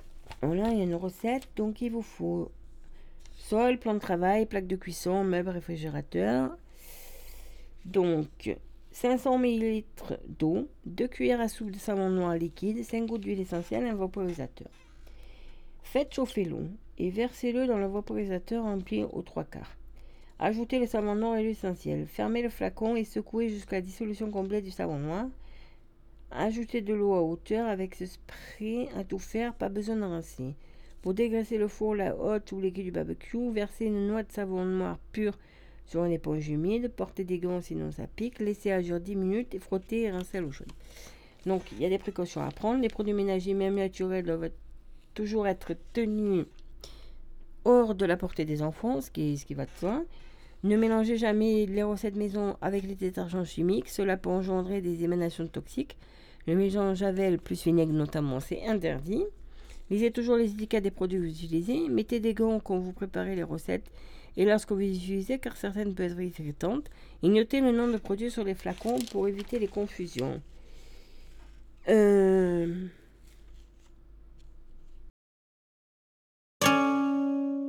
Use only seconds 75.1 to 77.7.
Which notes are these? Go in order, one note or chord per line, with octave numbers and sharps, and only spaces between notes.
C#4 C#5 D5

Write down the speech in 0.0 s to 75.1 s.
Là, il y a une recette. Donc, il vous faut sol, plan de travail, plaque de cuisson, meuble, réfrigérateur. Donc, 500 ml d'eau, 2 cuillères à soupe de savon noir liquide, 5 gouttes d'huile essentielle, un vaporisateur. Faites chauffer l'eau et versez-le dans le vaporisateur rempli aux trois quarts. Ajoutez le savon noir et l'huile essentielle. Fermez le flacon et secouez jusqu'à la dissolution complète du savon noir. Ajoutez de l'eau à hauteur avec ce spray à tout faire, pas besoin de rincer. Pour dégraisser le four, la hotte ou l'équipe du barbecue, versez une noix de savon noir pur sur une éponge humide, portez des gants sinon ça pique, laissez agir 10 minutes et frottez et rincez à l'eau chaude. Donc il y a des précautions à prendre. Les produits ménagers, même naturels, doivent toujours être tenus hors de la portée des enfants, ce qui, ce qui va de soi. Ne mélangez jamais les recettes maison avec les détergents chimiques, cela peut engendrer des émanations toxiques. Le mélange Javel plus vinaigre notamment, c'est interdit. Lisez toujours les étiquettes des produits que vous utilisez. Mettez des gants quand vous préparez les recettes et lorsque vous les utilisez, car certaines peuvent être irritantes. Et notez le nom de produit sur les flacons pour éviter les confusions. Euh,